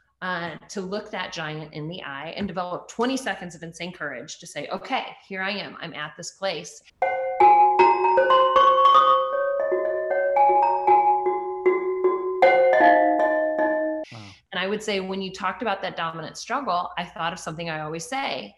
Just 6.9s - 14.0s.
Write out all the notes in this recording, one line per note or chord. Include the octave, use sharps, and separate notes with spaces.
C5 F#5
F#4 G#5
F#4 A#5
A#5
C5
C6
C5 C#6
C#6
C5 D#6
C#5
D#5
F#4
D#5
C#5 F#5
G#5
F#4
A#5
F#4 G#5
F#4
F#4
F#4
C5 F#5
D#5
D#4 F5
D#4 D#5
D#4 D#5